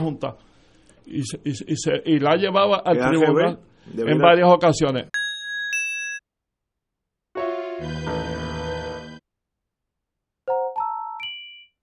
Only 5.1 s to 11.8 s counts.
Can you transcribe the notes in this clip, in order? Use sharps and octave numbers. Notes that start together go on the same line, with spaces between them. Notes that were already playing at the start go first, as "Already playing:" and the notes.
G#6
E7
F4 F#4 C#5 E5
D#2 B4 G6
A1
C5 F#5 A#5
A5 A#5 E6
D7 F#7